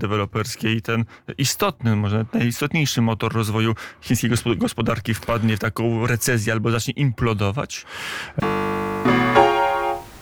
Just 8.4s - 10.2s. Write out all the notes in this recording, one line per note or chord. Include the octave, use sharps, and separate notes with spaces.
G1
A1 B2
F4 G#4 C#5 G5 A#5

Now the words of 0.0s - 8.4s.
deweloperskie i ten istotny, może najistotniejszy motor rozwoju chińskiej gospodarki wpadnie w taką recezję albo zacznie implodować?